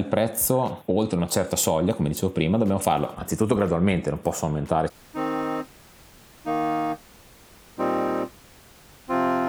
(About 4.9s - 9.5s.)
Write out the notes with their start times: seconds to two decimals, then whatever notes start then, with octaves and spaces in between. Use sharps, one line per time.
5.14 D#3 C4 D#4
6.46 D#3 A#3 D#4
7.78 A#2 G3 C4 D#4
9.09 C3 F3 C4 F4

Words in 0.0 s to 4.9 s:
il prezzo oltre una certa soglia, come dicevo prima, dobbiamo farlo anzitutto gradualmente, non posso aumentare